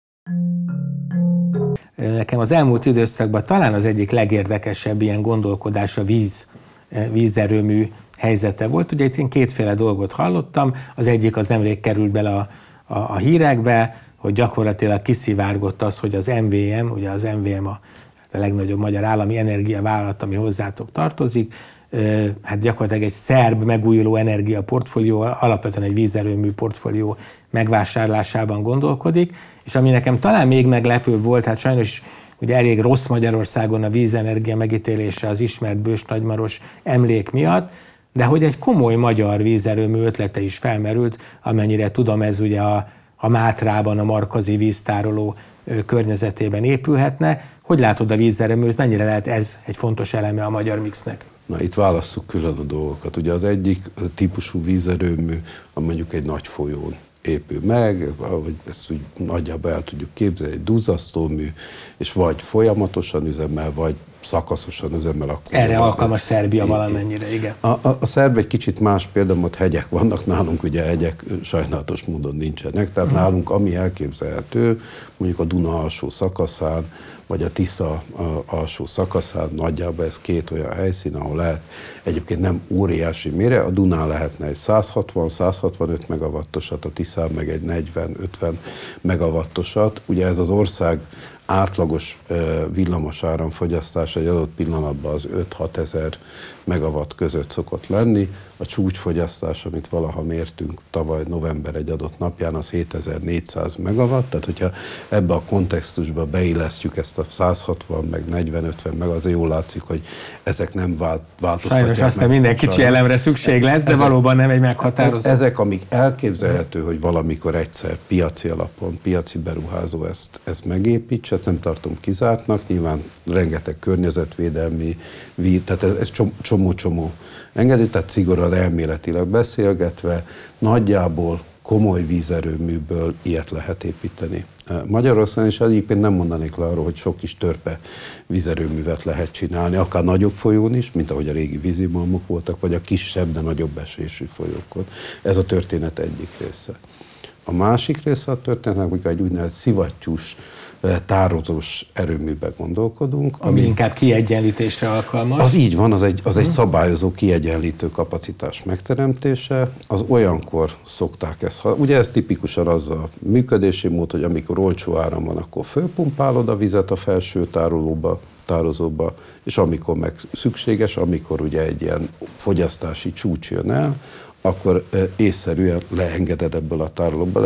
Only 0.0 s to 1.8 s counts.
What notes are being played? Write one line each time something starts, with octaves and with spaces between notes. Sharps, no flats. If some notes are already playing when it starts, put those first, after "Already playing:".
F3
C#3
F3
C#3 G#4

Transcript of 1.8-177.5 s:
Nekem az elmúlt időszakban talán az egyik legérdekesebb ilyen gondolkodás a víz, eh, vízerőmű helyzete volt. Ugye itt én kétféle dolgot hallottam, az egyik az nemrég került bele a, a, a hírekbe, hogy gyakorlatilag kiszivárgott az, hogy az MVM, ugye az MVM a, hát a legnagyobb magyar állami energiavállalat, ami hozzátok tartozik, hát gyakorlatilag egy szerb megújuló energia portfólió, alapvetően egy vízerőmű portfólió megvásárlásában gondolkodik, és ami nekem talán még meglepő volt, hát sajnos ugye elég rossz Magyarországon a vízenergia megítélése az ismert Bős Nagymaros emlék miatt, de hogy egy komoly magyar vízerőmű ötlete is felmerült, amennyire tudom, ez ugye a, a Mátrában, a Markazi víztároló környezetében épülhetne. Hogy látod a vízerőműt, mennyire lehet ez egy fontos eleme a magyar mixnek? Na itt válasszuk külön a dolgokat. Ugye az egyik a típusú vízerőmű, a mondjuk egy nagy folyón épül meg, vagy ezt úgy nagyjából el tudjuk képzelni, egy duzzasztómű, és vagy folyamatosan üzemel, vagy szakaszosan üzemel. Akkor Erre alkalmas Szerbia valamennyire, igen. A, a, a szerb egy kicsit más példa, ott hegyek vannak, nálunk ugye hegyek sajnálatos módon nincsenek, tehát hmm. nálunk ami elképzelhető, mondjuk a Duna alsó szakaszán, vagy a Tisza alsó szakaszán, nagyjából ez két olyan helyszín, ahol lehet egyébként nem óriási mére, a Dunán lehetne egy 160-165 megawattosat, a Tiszán meg egy 40-50 megawattosat. Ugye ez az ország átlagos villamos áramfogyasztás egy adott pillanatban az 5-6 ezer megawatt között szokott lenni. A csúcsfogyasztás, amit valaha mértünk tavaly november egy adott napján, az 7400 megawatt. Tehát, hogyha ebbe a kontextusba beillesztjük ezt a 160 meg 40-50 meg, azért jól látszik, hogy ezek nem vált, változtatják Sajnos aztán minden kicsi elemre szükség lesz, de ezek, valóban nem egy meghatározó. Ezek, amik elképzelhető, hogy valamikor egyszer piaci alapon, piaci beruházó ezt, ezt megépítse, ezt nem tartom kizártnak, nyilván rengeteg környezetvédelmi, tehát ez, ez csomó-csomó engedi, tehát szigorúan elméletileg beszélgetve, nagyjából komoly vízerőműből ilyet lehet építeni. Magyarországon is egyébként nem mondanék le arról, hogy sok kis törpe vízerőművet lehet csinálni, akár nagyobb folyón is, mint ahogy a régi vízimalmok voltak, vagy a kisebb, de nagyobb esésű folyókon. Ez a történet egyik része. A másik része a történetnek, amikor egy úgynevezett szivattyús tározós erőműbe gondolkodunk. Ami, ami inkább kiegyenlítésre alkalmas. Az így van, az egy, az egy hm. szabályozó kiegyenlítő kapacitás megteremtése. Az olyankor szokták ezt. Ha, ugye ez tipikusan az a működési mód, hogy amikor olcsó áram van, akkor fölpumpálod a vizet a felső tárolóba, tározóba, és amikor meg szükséges, amikor ugye egy ilyen fogyasztási csúcs jön el, akkor észszerűen leengeded ebből a tárolóból.